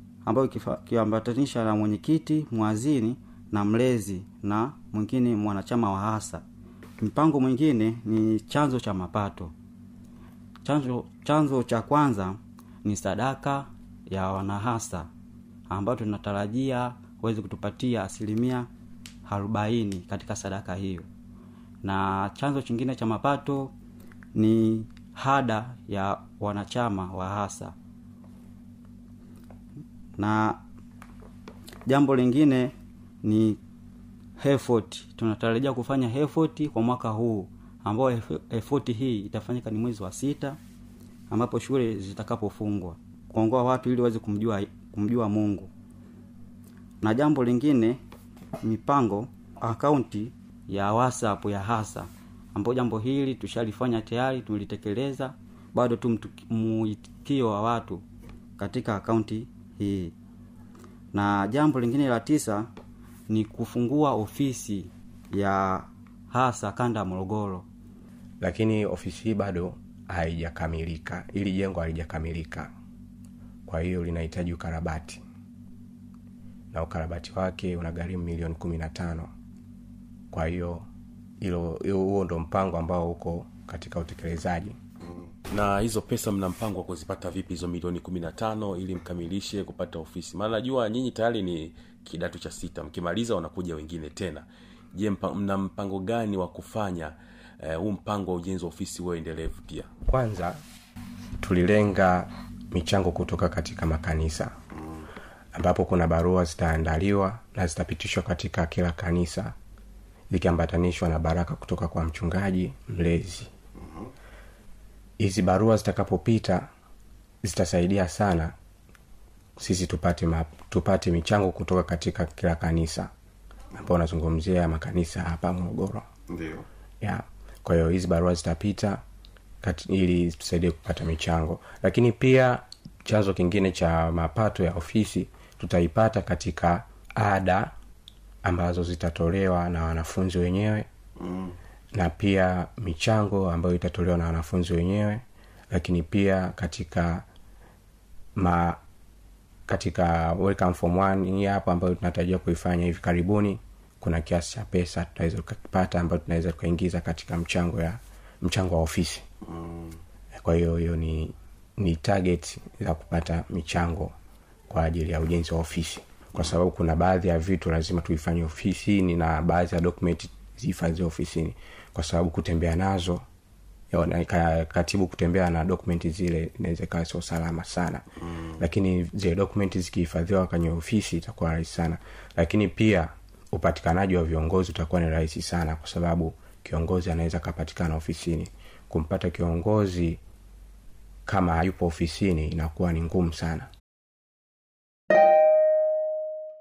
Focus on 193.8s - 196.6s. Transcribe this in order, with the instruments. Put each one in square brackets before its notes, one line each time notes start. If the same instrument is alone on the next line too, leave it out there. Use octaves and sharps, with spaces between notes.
[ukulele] D#5 G5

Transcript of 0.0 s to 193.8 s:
ambayo ikiambatanisha na mwenyekiti mwazini na mlezi na mwingine mwanachama wa hasa mpango mwingine ni chanzo cha mapato. Chanzo chanzo cha kwanza ni sadaka ya wanahasa ambayo tunatarajia waweze kutupatia asilimia arobaini katika sadaka hiyo. Na chanzo chingine cha mapato ni hada ya wanachama wa hasa. Na jambo lingine ni effort. Tunatarajia kufanya effort kwa mwaka huu ambao eff- effort hii itafanyika ni mwezi wa sita ambapo shule zitakapofungwa kuongoa watu ili waweze kumjua kumjua mungu. Na jambo lingine mipango akaunti ya whatsapp ya hasa ambao jambo hili tushalifanya tayari tulitekeleza bado tu mwitikio wa watu katika akaunti hii. Na jambo lingine la tisa ni kufungua ofisi ya hasa kanda ya morogoro. Lakini ofisi hii bado haijakamilika. Ili jengo halijakamilika kwa hiyo linahitaji ukarabati. Na ukarabati wake unagharimu milioni kumi na tano. Kwa hiyo hilo huo ndo mpango ambao uko katika utekelezaji. Na hizo pesa mna mpango wa kuzipata vipi hizo milioni kumi na tano ili mkamilishe kupata ofisi? Maana najua nyinyi tayari ni kidato cha sita. Mkimaliza wanakuja wengine tena. Je mpa, mna mpango gani wa kufanya eh, huu mpango wa ujenzi wa ofisi huo endelevu pia? Kwanza tulilenga michango kutoka katika makanisa. Ambapo kuna barua zitaandaliwa na zitapitishwa katika kila kanisa zikiambatanishwa na baraka kutoka kwa mchungaji mlezi. Hizi barua zitakapopita zitasaidia sana sisi tupate ma, tupate michango kutoka katika kila kanisa. Ambao unazungumzia makanisa hapa morogoro. Kwa hiyo hizi barua zitapita kati, ili tusaidie kupata michango lakini pia chanzo kingine cha mapato ya ofisi tutaipata katika ada ambazo zitatolewa na wanafunzi wenyewe mm. na pia michango ambayo itatolewa na wanafunzi wenyewe lakini pia katika ma katika welcome form one hii hapa ambayo tunatarajia kuifanya hivi karibuni kuna kiasi cha pesa tutaweza tukakipata ambayo tunaweza tukaingiza katika mchango ya mchango wa ofisi. Kwa hiyo hiyo ni ni target za kupata michango kwa ajili ya ujenzi wa ofisi. Kwa sababu kuna baadhi ya vitu lazima tuifanye ofisini na baadhi ya document zihifadhiwe ofisini. Kwa sababu kutembea nazo ya, katibu kutembea na dokumenti zile inaweza ikawa sio salama sana. Mm. lakini zile dokumenti zikihifadhiwa kwenye ofisi itakuwa rahisi sana. Lakini pia upatikanaji wa viongozi utakuwa ni rahisi sana kwa sababu kiongozi anaweza akapatikana ofisini. Kumpata kiongozi kama hayupo ofisini inakuwa ni ngumu sana.